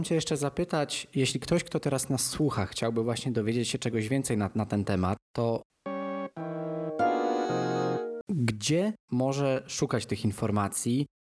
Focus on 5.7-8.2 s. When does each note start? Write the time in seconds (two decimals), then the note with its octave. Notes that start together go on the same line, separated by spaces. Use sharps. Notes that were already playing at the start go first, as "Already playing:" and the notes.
5.86 G3 C#4 C#5
6.37 D#3 E3 C#5 G5
6.99 A#3 B3 D4 F4 F#4 G#4 F5 A#5
7.49 C3 F3 D#4 A#4